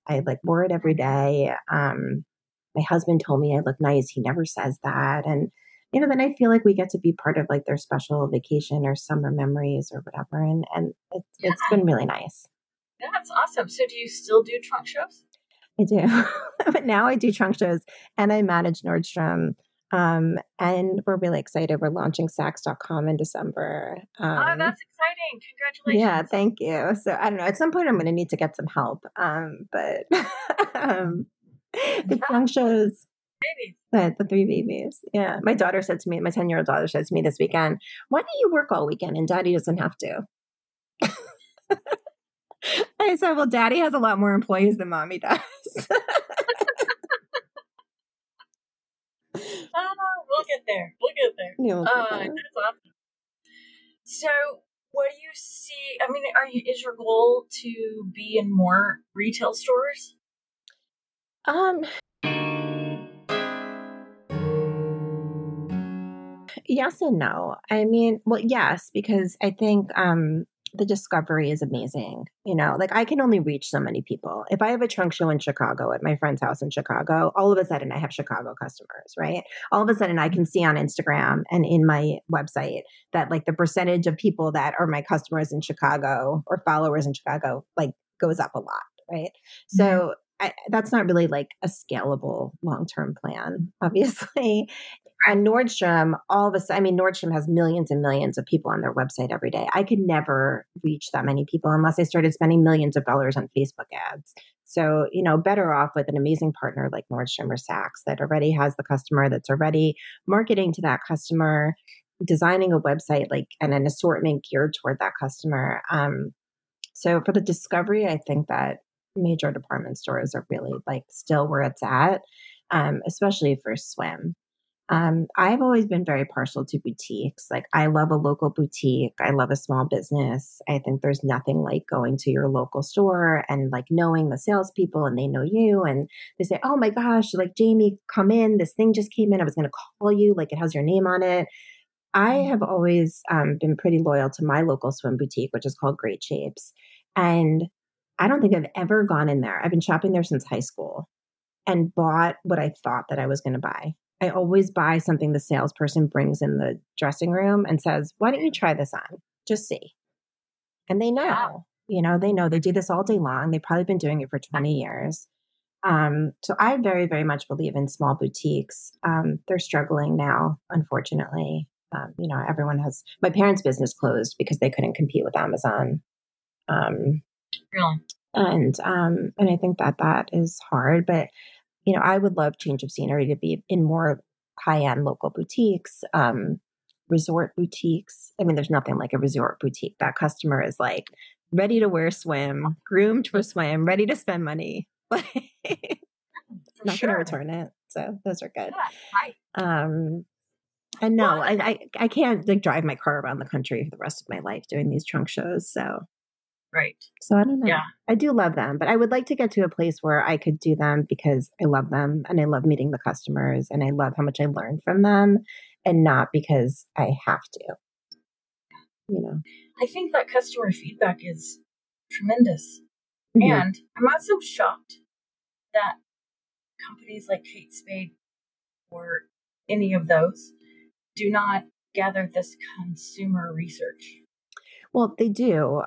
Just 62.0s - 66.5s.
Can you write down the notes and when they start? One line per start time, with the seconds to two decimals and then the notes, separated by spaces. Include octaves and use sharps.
62.24 D3 G3 A#3 D#4 F#4
63.29 G#3 C4 D4 E4 E5
64.30 F#2 D3 D#3 C#5
65.69 F#3 C#4